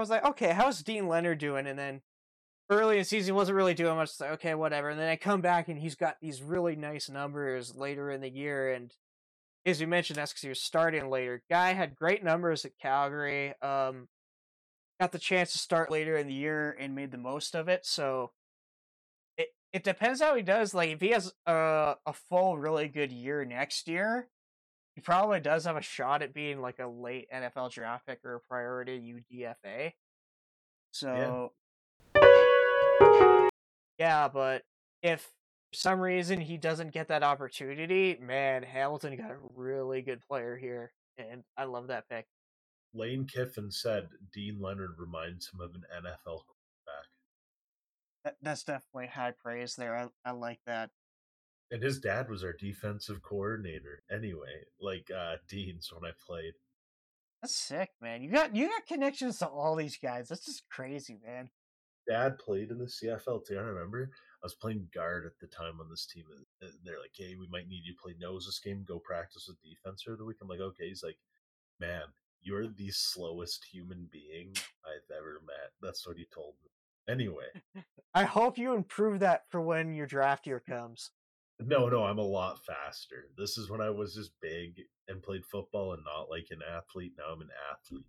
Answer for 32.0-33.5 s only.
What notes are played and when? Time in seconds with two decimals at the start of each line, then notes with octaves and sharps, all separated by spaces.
32.15 D5
32.22 B4 C#5
33.01 G#4 A#4
33.20 F#4 G#4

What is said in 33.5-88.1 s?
yeah, yeah but if for some reason he doesn't get that opportunity, man, Hamilton got a really good player here, and I love that pick. Lane Kiffin said Deane Leonard reminds him of an NFL quarterback. That, that's definitely high praise there. I, I like that. And his dad was our defensive coordinator. Anyway, like uh Deane's when I played. That's sick, man. You got you got connections to all these guys. That's just crazy, man. Dad played in the CFL too. I remember I was playing guard at the time on this team. And they're like, "Hey, we might need you to play nose this game. Go practice with defense for the week." I'm like, "Okay." He's like, "Man, you're the slowest human being I've ever met. That's what he told me. Anyway. I hope you improve that for when your draft year comes. No, no, I'm a lot faster. This is when I was just big and played football and not like an athlete. Now I'm an athlete